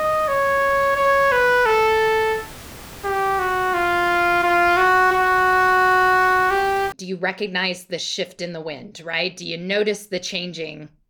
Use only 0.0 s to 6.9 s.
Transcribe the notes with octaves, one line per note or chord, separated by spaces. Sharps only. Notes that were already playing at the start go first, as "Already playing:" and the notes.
Already playing: D#5
C#5
C#5
B4
A4
G4
F#4
F4
F4
F#4
F#4
G4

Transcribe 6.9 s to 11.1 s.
Do you recognize the shift in the wind? Right? Do you notice the changing